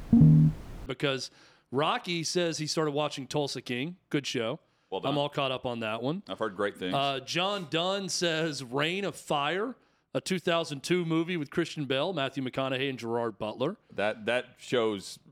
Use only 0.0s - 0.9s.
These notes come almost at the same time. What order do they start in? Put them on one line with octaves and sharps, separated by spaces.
A#3 C#4 D#3